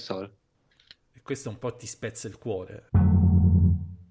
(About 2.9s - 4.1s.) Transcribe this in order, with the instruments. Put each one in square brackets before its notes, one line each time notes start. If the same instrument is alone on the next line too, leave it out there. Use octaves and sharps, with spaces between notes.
[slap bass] G1 F2 F#3 A3